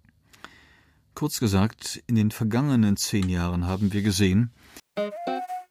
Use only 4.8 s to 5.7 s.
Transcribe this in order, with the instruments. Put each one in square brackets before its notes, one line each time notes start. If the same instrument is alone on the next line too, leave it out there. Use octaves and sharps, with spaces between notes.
[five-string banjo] G#3 [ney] D#5
[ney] D#5
F5
[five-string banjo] C4 F#4
[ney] F#5
F#5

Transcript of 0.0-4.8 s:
Kurz gesagt, in den vergangenen zehn Jahren haben wir gesehen,